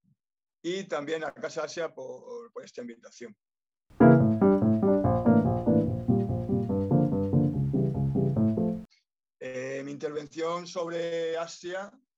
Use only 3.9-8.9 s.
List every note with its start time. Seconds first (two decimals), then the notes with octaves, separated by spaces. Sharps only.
4.00 C#3 E3 A#3 E4
4.20 A2
4.41 G3 D4
4.62 A2
4.82 G3
4.87 D4
5.04 A#1
5.25 A2 E3 A#3 D4
5.45 A#1
5.66 A2 E3 A#3 D4
5.87 A#1
6.08 A#2 G3
6.29 A#1
6.49 A#2 G3
6.69 G2
6.91 D3 F3 A#3
7.12 G2
7.33 D3 F3 A#3
7.53 C#2
7.73 C#3 E3 G3
7.94 C#2
8.15 C#3 E3 G3
8.36 A2
8.57 F3 A3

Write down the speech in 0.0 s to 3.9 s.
y también a Casa Asia por, esta invitación.